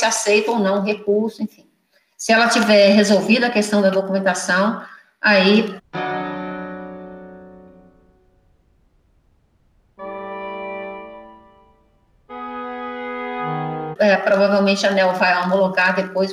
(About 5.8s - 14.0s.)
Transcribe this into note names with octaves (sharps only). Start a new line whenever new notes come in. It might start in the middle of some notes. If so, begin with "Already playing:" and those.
F2 F#3 D4 D#5
A2 G3 A3 D5 B5
B3 G#4
D#3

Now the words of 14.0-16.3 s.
é, provavelmente a ANEL vai homologar depois